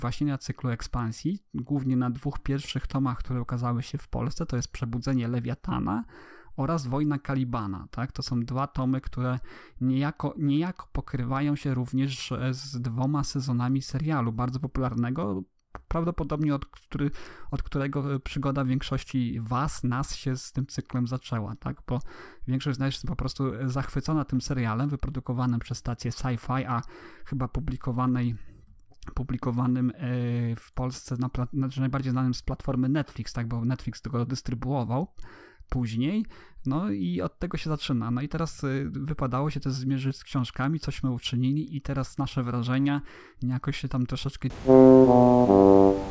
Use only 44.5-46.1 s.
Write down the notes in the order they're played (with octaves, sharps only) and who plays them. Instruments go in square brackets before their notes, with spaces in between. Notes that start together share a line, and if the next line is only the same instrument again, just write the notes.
[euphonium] C3
B2
G2